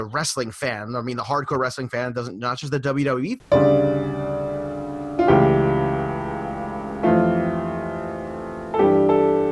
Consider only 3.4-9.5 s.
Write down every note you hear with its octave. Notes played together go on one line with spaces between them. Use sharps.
D2 C#3 G3 D5
F4
C#2 C#3 E3 A3 G4
F2 E3 A3 F4
A4
G2 E3 G3 G4
A4